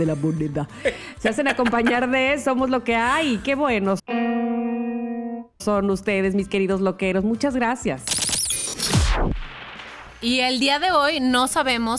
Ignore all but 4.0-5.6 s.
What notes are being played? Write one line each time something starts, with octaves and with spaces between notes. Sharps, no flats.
A#3 B3